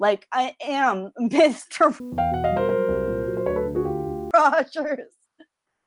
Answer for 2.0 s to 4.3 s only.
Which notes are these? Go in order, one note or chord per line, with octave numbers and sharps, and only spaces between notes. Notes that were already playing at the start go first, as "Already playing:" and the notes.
Already playing: B3
E2
F5 G5
B2 F#5
D#5 F5
G3
A#4 C5
F#3 A#4 C5
C2
A#2
F#3
C5
D2 B4 C#5
A4 B4
D3
F#4 G#4
D2 F4 G4
D2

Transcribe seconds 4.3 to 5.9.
Rogers.